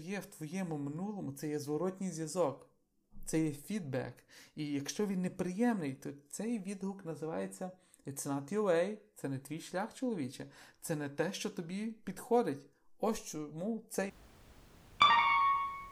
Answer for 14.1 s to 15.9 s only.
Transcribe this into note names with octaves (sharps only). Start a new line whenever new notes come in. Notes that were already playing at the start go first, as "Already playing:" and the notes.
D6
A#5
C#6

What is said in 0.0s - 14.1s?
є в твоєму минулому, це є зворотній зв'язок, це є фідбек. І якщо він неприємний, то цей відгук називається It's not your way, це не твій шлях, чоловіче, це не те, що тобі підходить. Ось чому це